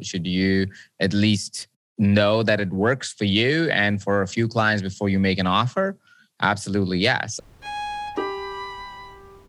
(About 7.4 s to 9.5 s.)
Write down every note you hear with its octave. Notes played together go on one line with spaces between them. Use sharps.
G#5
G4 B5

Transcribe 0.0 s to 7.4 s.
Should you at least know that it works for you and for a few clients before you make an offer? Absolutely yes.